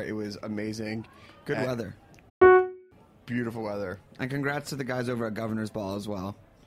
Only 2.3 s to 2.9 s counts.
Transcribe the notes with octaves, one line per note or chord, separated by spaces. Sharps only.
F#4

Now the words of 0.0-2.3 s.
It was amazing. Good And weather,